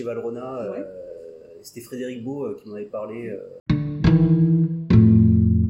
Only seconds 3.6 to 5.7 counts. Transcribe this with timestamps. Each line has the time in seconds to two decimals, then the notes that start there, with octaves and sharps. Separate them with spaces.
3.70 D3
4.04 D#3 E3
4.90 F2 A2